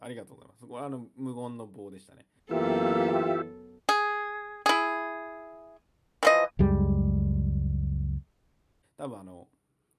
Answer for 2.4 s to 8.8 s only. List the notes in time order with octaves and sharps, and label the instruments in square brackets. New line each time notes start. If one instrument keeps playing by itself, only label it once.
[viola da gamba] F#2 B3 A4 [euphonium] E3 [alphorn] A#3 [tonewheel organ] F4 G4 E5
[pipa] G#4
E4 G#4
E3 F3 D#5
[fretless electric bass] C#2 F#2 G3 G#3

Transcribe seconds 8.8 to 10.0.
多分あの